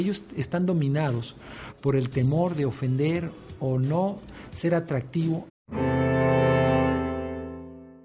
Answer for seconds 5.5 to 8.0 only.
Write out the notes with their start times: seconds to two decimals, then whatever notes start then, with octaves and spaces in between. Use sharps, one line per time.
5.71 E2 C3 A4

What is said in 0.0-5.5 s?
ellos están dominados por el temor de ofender o no ser atractivo